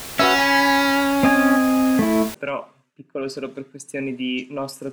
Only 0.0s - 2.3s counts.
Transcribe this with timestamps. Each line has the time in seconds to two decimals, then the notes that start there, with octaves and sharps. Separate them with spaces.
0.19 C#4 F#4 B4 E5
0.38 G#5 B5
1.23 C4 D#5 G#5
1.99 A3 E4